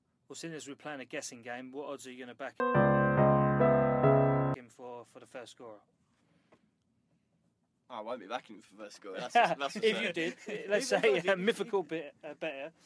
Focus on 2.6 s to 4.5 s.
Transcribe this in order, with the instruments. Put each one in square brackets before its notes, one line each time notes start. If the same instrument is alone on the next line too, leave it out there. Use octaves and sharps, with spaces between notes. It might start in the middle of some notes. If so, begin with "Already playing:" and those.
Already playing: [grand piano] B3 C5
C#2 D5
C#2 D#5
B3 E5
C#3 E5